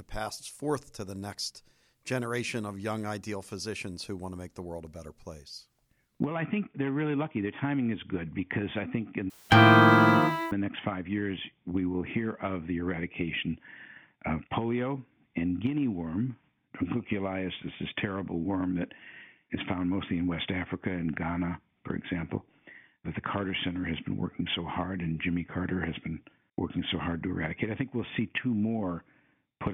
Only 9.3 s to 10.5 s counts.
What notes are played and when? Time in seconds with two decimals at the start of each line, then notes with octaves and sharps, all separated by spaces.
9.52 A2 D#3 F3 A#3 E4 G5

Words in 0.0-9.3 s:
to pass forth to the next generation of young ideal physicians who want to make the world a better place? Well, I think they're really lucky. Their timing is good because I think in